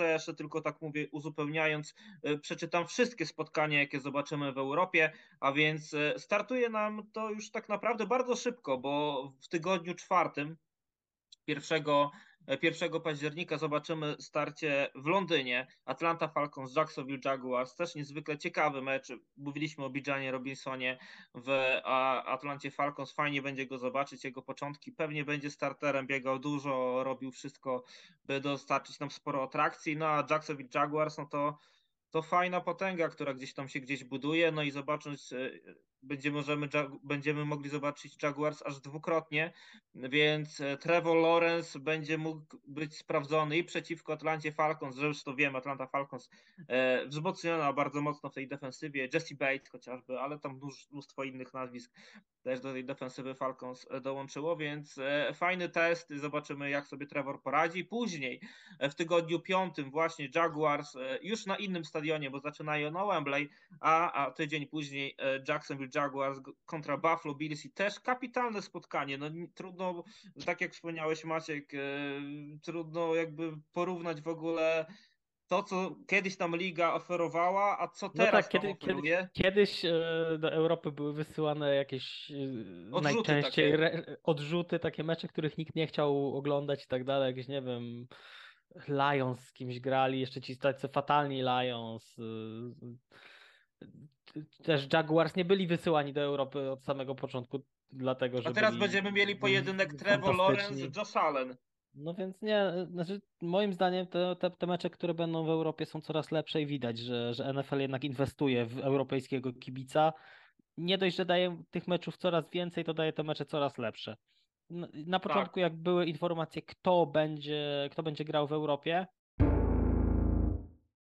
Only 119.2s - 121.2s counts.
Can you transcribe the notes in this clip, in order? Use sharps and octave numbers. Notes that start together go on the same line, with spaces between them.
A1 E2 D4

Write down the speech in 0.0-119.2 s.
Ja jeszcze tylko tak mówię, uzupełniając, przeczytam wszystkie spotkania, jakie zobaczymy w Europie, a więc startuje nam to już tak naprawdę bardzo szybko, bo w tygodniu czwartym 1, 1 października zobaczymy starcie w Londynie. Atlanta Falcons, Jacksonville Jaguars. Też niezwykle ciekawy mecz. Mówiliśmy o Bijanie Robinsonie w Atlancie Falcons. Fajnie będzie go zobaczyć. Jego początki pewnie będzie starterem. Biegał dużo, robił wszystko, by dostarczyć nam sporo atrakcji. No a Jacksonville Jaguars, no to to fajna potęga, która gdzieś tam się gdzieś buduje, no i zobaczyć, e, będziemy, możemy, będziemy mogli zobaczyć Jaguars aż dwukrotnie, więc e, Trevor Lawrence będzie mógł być sprawdzony i przeciwko Atlancie Falcons, zresztą wiem, Atlanta Falcons e, wzmocniona bardzo mocno w tej defensywie, Jesse Bates chociażby, ale tam mnóstwo innych nazwisk też do tej defensywy Falcons e, dołączyło, więc e, fajny test, zobaczymy jak sobie Trevor poradzi. Później e, w tygodniu piątym właśnie Jaguars e, już na innym stadionie, bo zaczynają na Wembley, a, a tydzień później Jacksonville Jaguars kontra Buffalo Bills i też kapitalne spotkanie. No trudno, tak jak wspomniałeś Maciek, e, trudno jakby porównać w ogóle to, co kiedyś tam liga oferowała, a co No teraz tak, tam kiedy, kiedy, kiedyś e, do Europy były wysyłane jakieś e, Odrzuty najczęściej takie. re, odrzuty, takie mecze, których nikt nie chciał oglądać i tak dalej, jakieś nie wiem, Lions z kimś grali, jeszcze ci tacy fatalni Lions. Też Jaguars nie byli wysyłani do Europy od samego początku, dlatego że A teraz będziemy mieli pojedynek Trevor. Lawrence, Josh Allen. No więc nie, znaczy moim zdaniem te, te, te mecze, które będą w Europie są coraz lepsze i widać, że, że NFL jednak inwestuje w europejskiego kibica. Nie dość, że daje tych meczów coraz więcej, to daje te mecze coraz lepsze. Na początku, tak. jak były informacje, kto będzie, kto będzie grał w Europie,